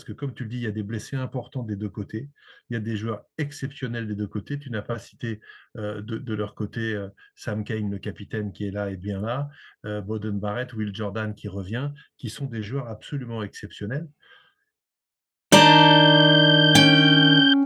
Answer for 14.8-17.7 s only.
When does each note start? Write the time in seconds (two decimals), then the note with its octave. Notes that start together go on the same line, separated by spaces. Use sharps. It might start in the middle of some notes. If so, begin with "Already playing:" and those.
15.52 D#3 D4 D5 A5 A#5 G6
16.75 C#4 G5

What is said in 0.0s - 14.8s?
que, comme tu le dis, il y a des blessés importants des deux côtés. Il y a des joueurs exceptionnels des deux côtés. Tu n'as pas cité euh, de, leur côté euh, Sam Kane, le capitaine, qui est là et bien là, Bowden Barrett, Will Jordan qui revient, qui sont des joueurs absolument exceptionnels.